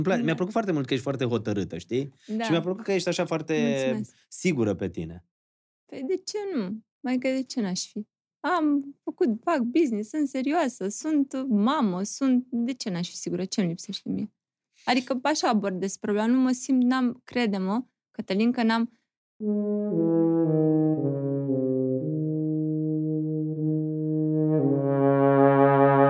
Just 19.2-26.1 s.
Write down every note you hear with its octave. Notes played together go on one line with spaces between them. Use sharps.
G#3
E3
D#3
C#3
C3
D#3
D#3
C#3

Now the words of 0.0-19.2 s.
Îmi pla- Da. Mi-a plăcut foarte mult că ești foarte hotărâtă, știi? Da. Și mi-a plăcut că ești așa foarte Mulțumesc. sigură pe tine. Păi de ce nu? Mai că de ce n-aș fi? Am făcut, fac business, sunt serioasă, sunt mamă, sunt... De ce n-aș fi sigură? Ce-mi lipsește mie? Adică așa abordez problema. Nu mă simt, n-am, crede-mă, Cătălin, că n-am